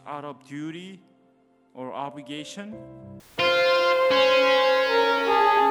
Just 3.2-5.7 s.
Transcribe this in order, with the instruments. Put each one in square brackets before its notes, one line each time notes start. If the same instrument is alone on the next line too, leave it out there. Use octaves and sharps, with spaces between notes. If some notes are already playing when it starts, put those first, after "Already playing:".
[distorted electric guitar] F4 [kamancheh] C5
[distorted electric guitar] C#4
[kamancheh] A#4
G#4 A5